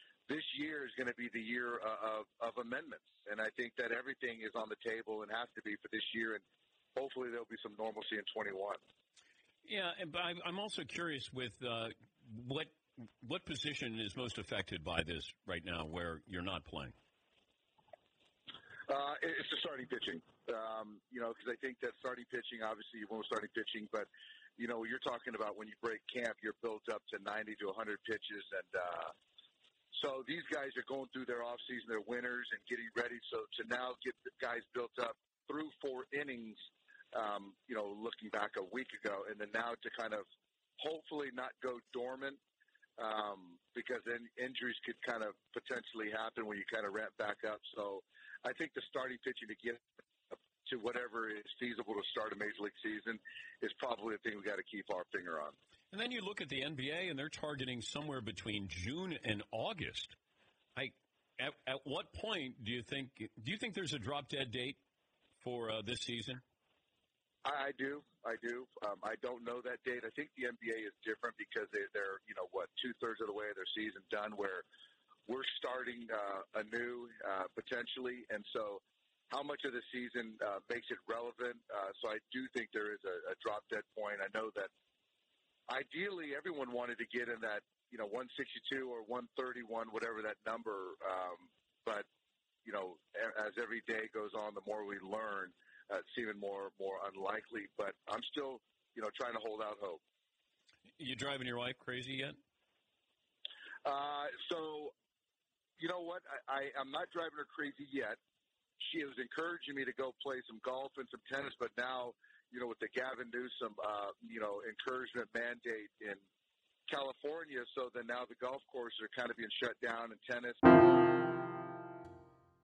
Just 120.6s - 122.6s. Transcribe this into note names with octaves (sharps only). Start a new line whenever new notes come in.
C3 D#3 F3 E4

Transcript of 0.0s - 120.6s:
this year is going to be the year uh, of, of amendments, and I think that everything is on the table and has to be for this year. And hopefully, there'll be some normalcy in 21. Yeah, and but I'm also curious with uh, what what position is most affected by this right now, where you're not playing. Uh, it's the starting pitching. Um, you know, because I think that starting pitching, obviously, you want starting pitching, but you know, you're talking about when you break camp, you're built up to 90 to 100 pitches, and uh, so these guys are going through their off season, their winners, and getting ready. So to now get the guys built up through four innings, um, you know, looking back a week ago, and then now to kind of hopefully not go dormant um, because then injuries could kind of potentially happen when you kind of ramp back up. So I think the starting pitching to get to whatever is feasible to start a major league season is probably the thing we got to keep our finger on. And then you look at the NBA, and they're targeting somewhere between June and August. I, at, at what point do you think do you think there's a drop dead date for uh, this season? I, I do, I do. Um, I don't know that date. I think the NBA is different because they, they're, you know, what two thirds of the way of their season done, where we're starting uh, anew uh, potentially, and so how much of the season uh, makes it relevant? Uh, so I do think there is a, a drop dead point. I know that ideally everyone wanted to get in that, you know, 162 or 131, whatever that number. Um, but you know, as every day goes on, the more we learn, uh, it's even more more unlikely. But I'm still, you know, trying to hold out hope. You driving your wife crazy yet? Uh, so, you know what? I, I, I'm not driving her crazy yet. She was encouraging me to go play some golf and some tennis, but now, you know, with the Gavin Newsom, uh, you know, encouragement mandate in California, so then now the golf courses are kind of being shut down and tennis.